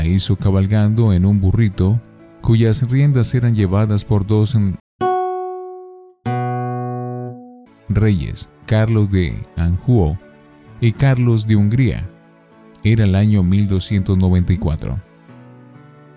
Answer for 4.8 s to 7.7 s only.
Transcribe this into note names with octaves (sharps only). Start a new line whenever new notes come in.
F#4
B2